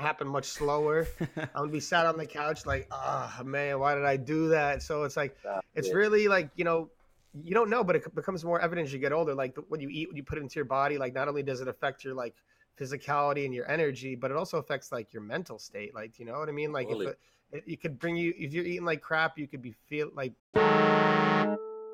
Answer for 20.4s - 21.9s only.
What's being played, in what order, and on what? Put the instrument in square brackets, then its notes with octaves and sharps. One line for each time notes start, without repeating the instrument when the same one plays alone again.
[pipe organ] D#3 F#3 [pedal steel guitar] G#3 D#4 [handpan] A4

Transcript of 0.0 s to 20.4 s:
happen much slower. I'm gonna be sat on the couch like, ah, oh, man, why did I do that? So it's like, it's really like you know, you don't know, but it becomes more evident as you get older. Like what you eat, what you put into your body, like not only does it affect your like physicality and your energy, but it also affects like your mental state. Like you know what I mean? Like totally. if it, it, it could bring you, if you're eating like crap, you could be feel like